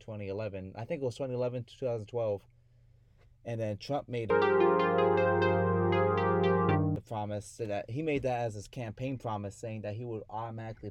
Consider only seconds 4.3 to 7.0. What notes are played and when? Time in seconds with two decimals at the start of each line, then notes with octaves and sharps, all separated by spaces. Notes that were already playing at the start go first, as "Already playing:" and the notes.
Already playing: G2 F3 G#4 A#4 C5
4.42 G4
4.60 F4
4.79 F4
4.98 G#4
5.17 C5
5.42 C5
5.92 G#4
6.17 G4
6.43 G4
6.69 G2 D#3 G4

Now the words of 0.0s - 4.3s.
2011. I think it was 2011 to 2012 and then Trump made